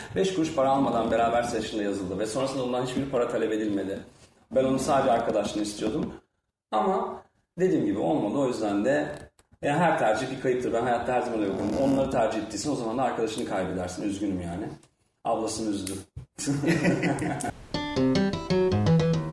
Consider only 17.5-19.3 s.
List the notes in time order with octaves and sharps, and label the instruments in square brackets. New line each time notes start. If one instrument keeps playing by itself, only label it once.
[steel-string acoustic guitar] D4
C3
G3
E4
F#3
G#2
E3
E3
D#2